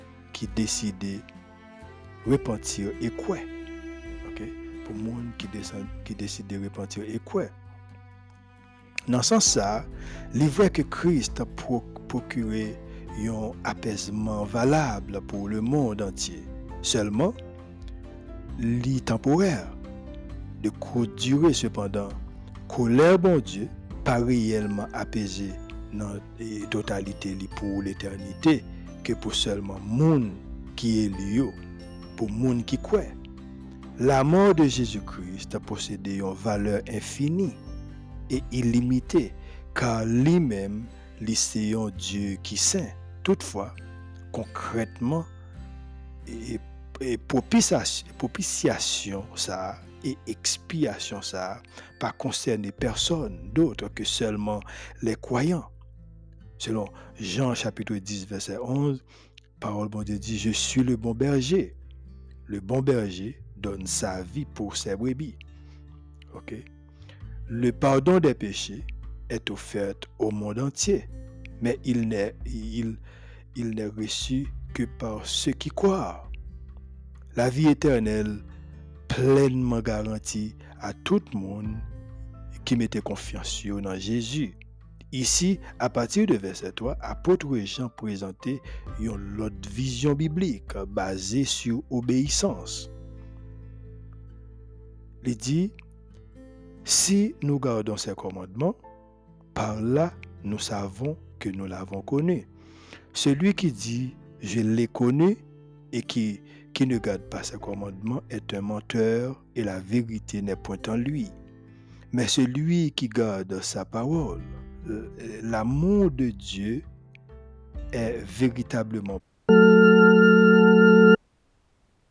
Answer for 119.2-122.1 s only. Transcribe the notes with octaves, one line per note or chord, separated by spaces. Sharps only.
F#3 A3 A4 F6